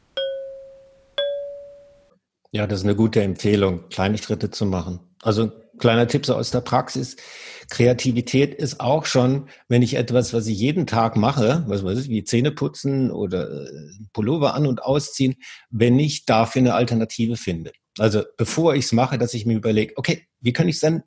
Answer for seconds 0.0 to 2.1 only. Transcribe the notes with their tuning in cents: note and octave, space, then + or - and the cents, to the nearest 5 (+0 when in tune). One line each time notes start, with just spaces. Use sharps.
C#5 -40
C#5 +45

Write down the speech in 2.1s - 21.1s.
Ja, das ist eine gute Empfehlung, kleine Schritte zu machen. Also kleiner Tipp so aus der Praxis. Kreativität ist auch schon, wenn ich etwas, was ich jeden Tag mache, was weiß ich, wie Zähne putzen oder äh, Pullover an und ausziehen, wenn ich dafür eine Alternative finde. Also bevor ich es mache, dass ich mir überlege, okay, wie könnte ich es denn,